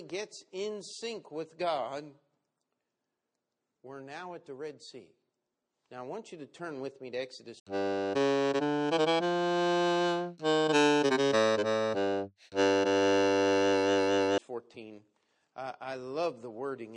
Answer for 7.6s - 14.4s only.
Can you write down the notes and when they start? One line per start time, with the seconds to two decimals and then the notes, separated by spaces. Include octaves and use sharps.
7.69 G2
8.15 C#3
8.54 C#3
8.61 D3
8.91 E3
8.98 D#3
9.06 E3
9.21 F3
10.42 D#3
10.68 D#3
10.73 D3
11.03 C#3
11.11 C3
11.17 C#3
11.33 A2
11.58 G#2
11.64 A2
11.94 G2
12.55 G2
12.85 G2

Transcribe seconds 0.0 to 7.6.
gets in sync with God, we're now at the Red Sea. Now, I want you to turn with me to Exodus